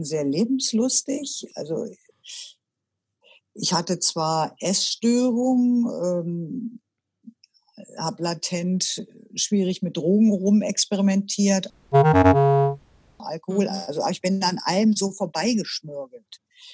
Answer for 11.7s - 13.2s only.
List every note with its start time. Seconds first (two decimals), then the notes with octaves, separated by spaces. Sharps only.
11.93 C#3
12.03 D#3
12.13 F#2
12.23 F#2
12.34 C#3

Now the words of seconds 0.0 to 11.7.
sehr lebenslustig. Also ich hatte zwar Essstörungen, ähm, habe latent schwierig mit Drogen rumexperimentiert,